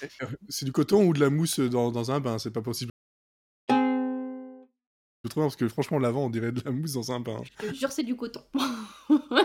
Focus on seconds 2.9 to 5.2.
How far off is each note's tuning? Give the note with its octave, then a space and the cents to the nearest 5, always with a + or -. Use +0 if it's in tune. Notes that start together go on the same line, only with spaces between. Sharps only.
C4 -20 G#4 +0 G#5 +0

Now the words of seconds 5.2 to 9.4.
de trouver parce que franchement, l'avant, on dirait de la mousse dans un bain. Je te jure, c'est du coton.